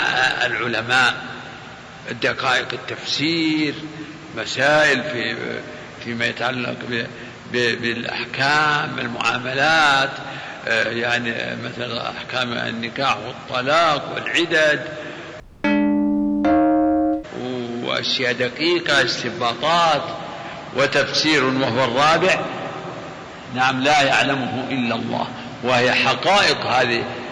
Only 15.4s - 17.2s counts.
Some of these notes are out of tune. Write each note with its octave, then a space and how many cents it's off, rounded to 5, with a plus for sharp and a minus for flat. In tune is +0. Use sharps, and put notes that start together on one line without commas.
G#3 +0 D4 -5
D#4 +0 C#5 -30 F5 +0